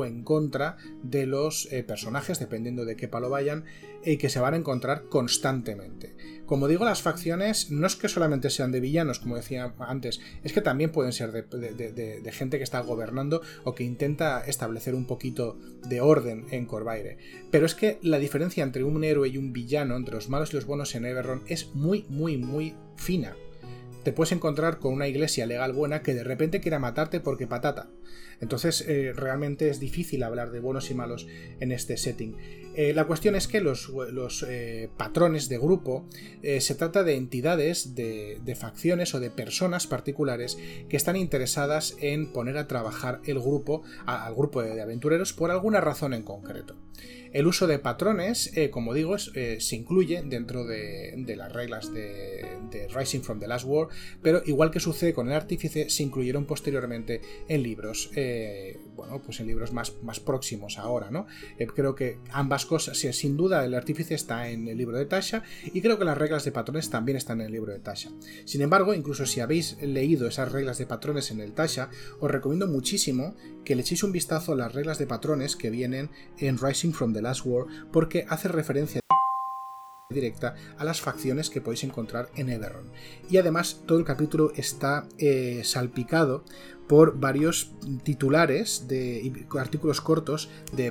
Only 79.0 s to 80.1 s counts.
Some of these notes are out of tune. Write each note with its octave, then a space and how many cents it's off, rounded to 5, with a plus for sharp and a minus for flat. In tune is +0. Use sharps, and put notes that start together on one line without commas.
G5 +10 C6 +0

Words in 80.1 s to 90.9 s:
directa a las facciones que podéis encontrar en Everon. Y además todo el capítulo está eh, salpicado por varios titulares de artículos cortos de